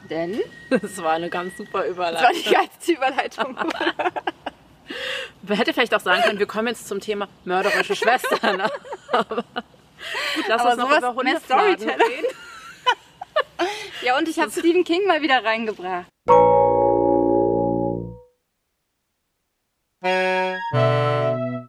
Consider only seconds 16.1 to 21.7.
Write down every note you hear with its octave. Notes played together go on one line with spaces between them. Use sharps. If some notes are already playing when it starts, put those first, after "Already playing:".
A#1 B4 C#5 G#5 A#5 C#6
F#3 A#5 G#6
B2 D3 E5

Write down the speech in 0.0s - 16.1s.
Denn Das war eine ganz super das war Überleitung. die geilste Überleitung. Man hätte vielleicht auch sagen können, wir kommen jetzt zum Thema mörderische Schwestern. Aber gut, lass Aber uns noch über Hundefladen reden. Ja, und ich habe Stephen King mal wieder reingebracht.